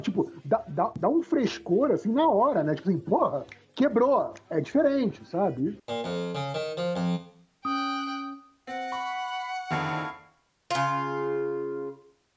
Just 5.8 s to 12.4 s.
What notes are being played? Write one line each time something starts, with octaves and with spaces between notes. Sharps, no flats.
A#2
F2
C#3
D#3
F3
F2
C#4 G5 D#6 F#6
C4 F#5
B5 C#6
F#1 F2 D3 D#3 E4 F5 C#6
C#3 F4